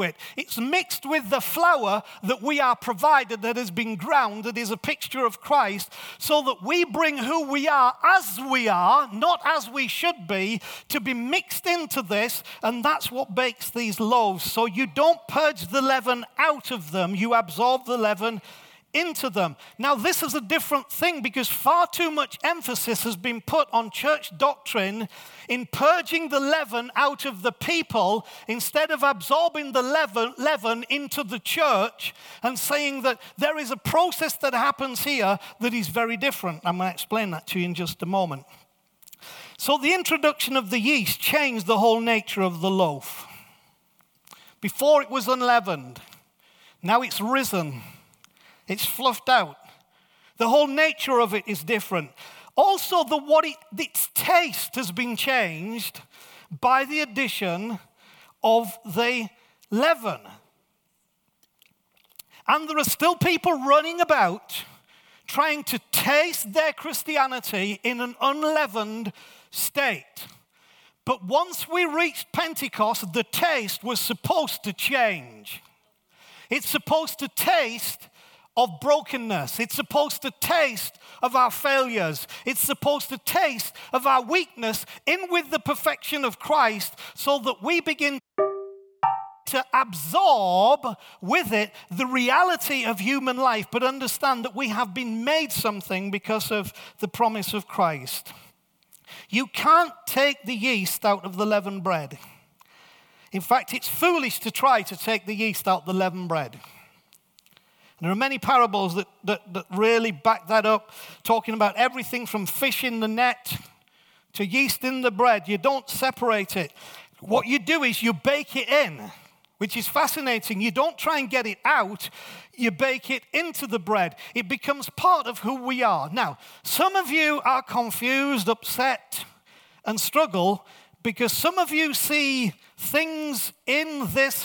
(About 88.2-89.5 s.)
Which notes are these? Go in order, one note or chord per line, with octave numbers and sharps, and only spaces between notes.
G4 D#5
G5 A5 A#5 D6 E6